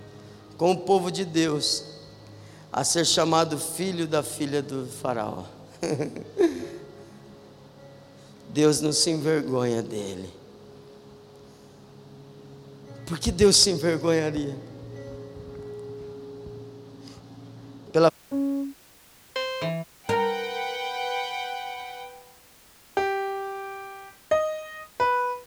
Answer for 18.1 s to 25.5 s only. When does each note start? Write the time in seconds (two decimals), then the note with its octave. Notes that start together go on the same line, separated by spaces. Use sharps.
18.31 C#4
19.36 C5
19.61 E3
20.09 A#4 B4 F#5 G5
22.97 G4
24.31 D#5
25.00 B4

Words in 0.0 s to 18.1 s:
com o povo de Deus a ser chamado filho da filha do Faraó. Deus não se envergonha dele. Por que Deus se envergonharia? Pela